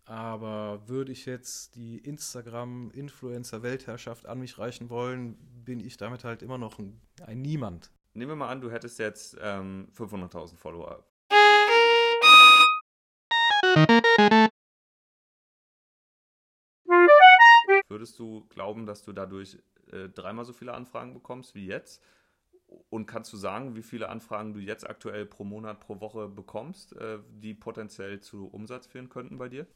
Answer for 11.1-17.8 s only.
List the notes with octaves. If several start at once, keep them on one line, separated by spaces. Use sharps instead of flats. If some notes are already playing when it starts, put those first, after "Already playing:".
G#4
A#4
D#6
A#5
G#5
F#4
D#3
A#3
A#4
G#3
A3
F4
D5
F#5
A#5
G4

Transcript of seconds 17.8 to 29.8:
Würdest du glauben, dass du dadurch äh, dreimal so viele Anfragen bekommst wie jetzt? Und kannst du sagen, wie viele Anfragen du jetzt aktuell pro Monat, pro Woche bekommst, äh, die potenziell zu Umsatz führen könnten bei dir?